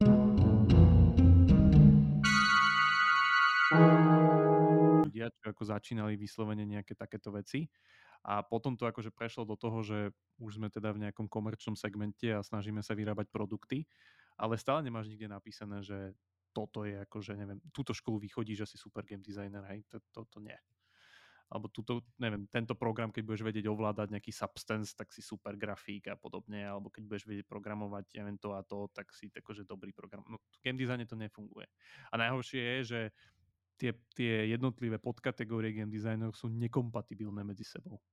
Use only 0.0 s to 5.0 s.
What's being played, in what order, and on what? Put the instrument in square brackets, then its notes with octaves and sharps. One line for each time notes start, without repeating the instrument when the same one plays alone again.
[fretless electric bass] B2 G#3
F#2 A2
A#1 F2 A#2 E3
F2 C4
D#1 C2 D#3 G3
D3 G#3
[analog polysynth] C#6 D#6 F6 F#6 B6 C#7
D#3 E3 G#4